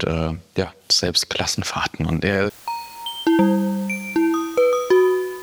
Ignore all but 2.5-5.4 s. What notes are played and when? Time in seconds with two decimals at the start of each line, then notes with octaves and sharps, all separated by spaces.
2.68 A#5
3.06 G7
3.27 E4
3.39 G3
3.90 D7
4.16 E4
4.34 D#6
4.57 B4
4.73 D#6
4.90 F#4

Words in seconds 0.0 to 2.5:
äh, ja, selbst Klassenfahrten. Und äh,